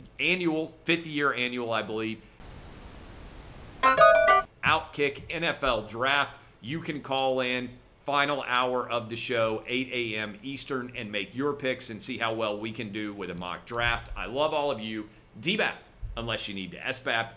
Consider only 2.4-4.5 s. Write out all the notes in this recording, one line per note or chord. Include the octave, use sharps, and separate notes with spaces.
C4 E6 F#6
C#5 D#5 E5 D#6 F#6
D6
G4 F#5